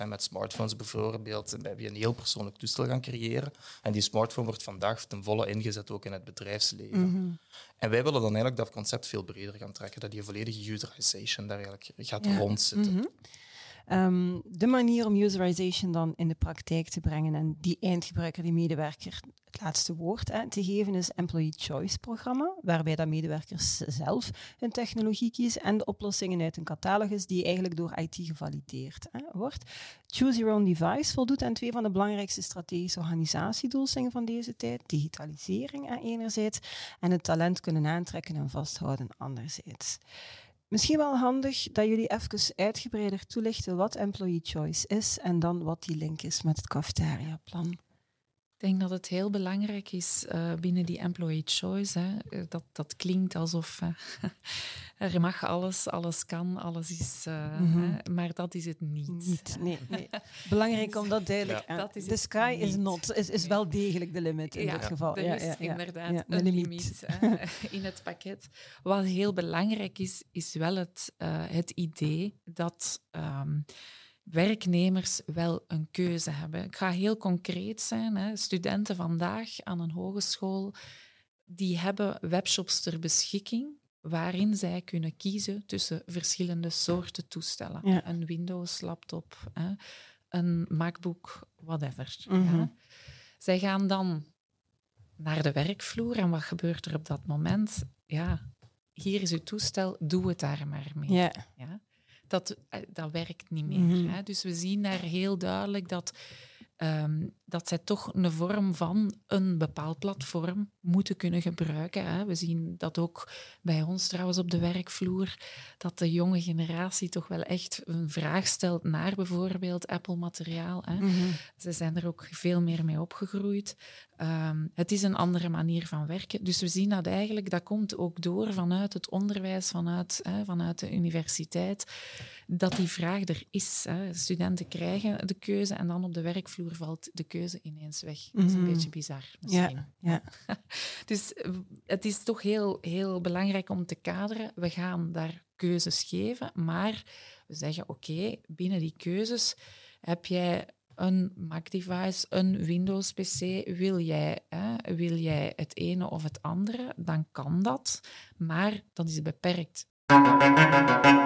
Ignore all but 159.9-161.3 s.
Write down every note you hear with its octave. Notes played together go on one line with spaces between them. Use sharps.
C#3
B2
C#3
D#3
C#3
B2
C#3